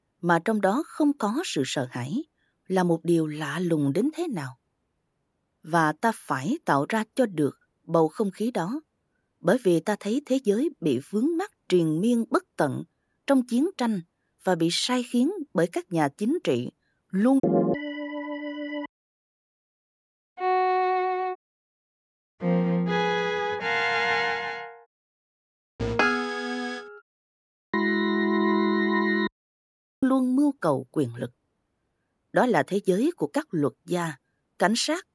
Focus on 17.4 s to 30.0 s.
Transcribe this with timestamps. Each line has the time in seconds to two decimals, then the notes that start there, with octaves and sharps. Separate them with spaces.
17.43 E3 F#3 G#3 A#3 C#4 F4
17.74 D4 B5
20.39 F#4
22.39 F3 A#3 C4
22.86 G#4 B4 G#5
23.62 A#4 F5 F#5 G#5 A5 C6
25.80 A#1 A2 A#3
25.99 B3 G#4 E6 F6 G#6
27.73 G#3 E4 F#4 B5 C6 A#6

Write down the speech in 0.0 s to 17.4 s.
mà trong đó không có sự sợ hãi là một điều lạ lùng đến thế nào. Và ta phải tạo ra cho được bầu không khí đó bởi vì ta thấy thế giới bị vướng mắc triền miên bất tận trong chiến tranh và bị sai khiến bởi các nhà chính trị luôn